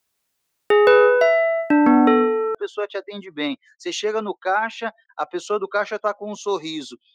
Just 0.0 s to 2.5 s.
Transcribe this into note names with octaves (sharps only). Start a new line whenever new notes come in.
G#4
B4
E5
D4
B3
A4